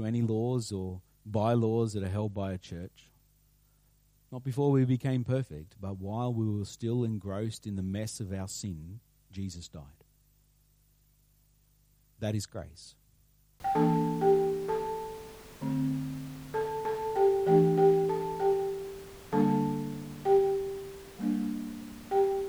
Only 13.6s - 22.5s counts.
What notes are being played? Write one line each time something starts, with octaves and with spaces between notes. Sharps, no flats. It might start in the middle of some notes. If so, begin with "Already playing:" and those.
G5
E3 A#3 D4 A4 A5
G4 G5
A4 A5
D3 A3 C4
A4 A5
A4 A5
G4 G5
E3 A3 D4 G4 G5
G4 G5
A4 A5
G4 G5
D3 G3 A#3 D4 A4 A5
G4 G5
G3 A#3 D4
G4 G5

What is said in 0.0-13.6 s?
any laws or bylaws that are held by a church, not before we became perfect, but while we were still engrossed in the mess of our sin, Jesus died. That is grace.